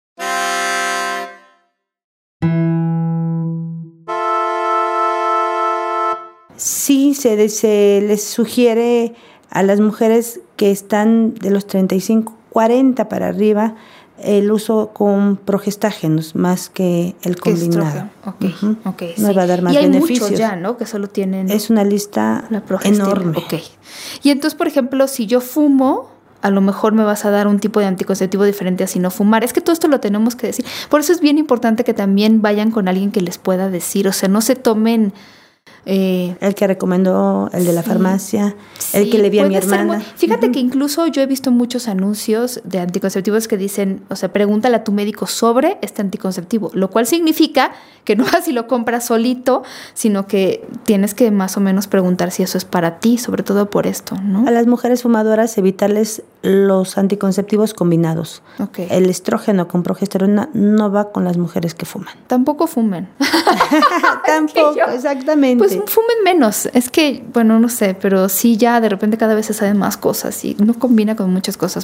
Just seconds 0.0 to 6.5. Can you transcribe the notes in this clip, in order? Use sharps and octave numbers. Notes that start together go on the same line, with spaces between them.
G3 C4 F4
E3
F4 A4 E5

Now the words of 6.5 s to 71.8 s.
Sí, se, se les sugiere a las mujeres que están de los 35, 40 para arriba el uso con progestágenos más que el combinado. estrógeno. Ok, Ujú. ok, Nos sí. va a dar más y hay beneficios. muchos ya, ¿no? Que solo tienen... Es una lista La enorme. Y entonces, por ejemplo, si yo fumo, a lo mejor me vas a dar un tipo de anticonceptivo diferente a si no fumar. Es que todo esto lo tenemos que decir. Por eso es bien importante que también vayan con alguien que les pueda decir. O sea, no se tomen. Eh, El que recomendó, el de la Sí. farmacia, el que le vi a mi ser hermana. Fíjate que incluso yo he visto muchos anuncios de anticonceptivos que dicen, o sea, pregúntale a tu médico sobre este anticonceptivo, lo cual significa que no vas y lo compras solito, sino que tienes que más o menos preguntar si eso es para ti, sobre todo por esto, ¿no? A las mujeres fumadoras evitarles los anticonceptivos combinados. El estrógeno con progesterona no va con las mujeres que fuman. Tampoco fumen. Tampoco, exactamente. Pues fumen menos. Es que, bueno, no sé, pero sí ya de repente cada vez se saben más cosas y no combina con muchas cosas.